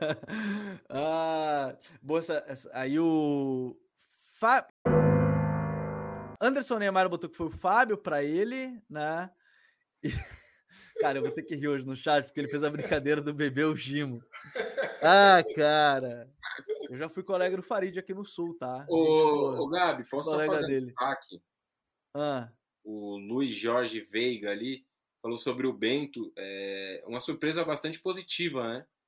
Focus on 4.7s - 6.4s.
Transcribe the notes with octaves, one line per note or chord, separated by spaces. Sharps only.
G#1 D#2 B3 C4 F4